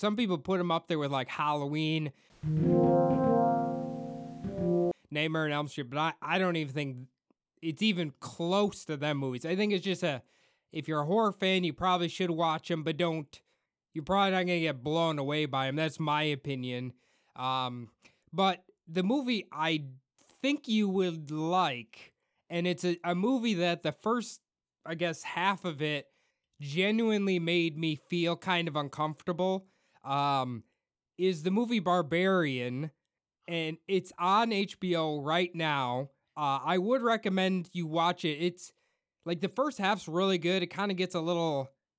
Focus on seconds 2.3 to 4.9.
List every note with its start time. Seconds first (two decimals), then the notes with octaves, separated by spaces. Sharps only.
2.43 D#3
2.57 F3
2.63 C4
2.70 A#3
2.83 C4
3.10 C4
3.24 A#3
4.44 G3
4.58 F3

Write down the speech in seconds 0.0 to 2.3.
Some people put them up there with like Halloween,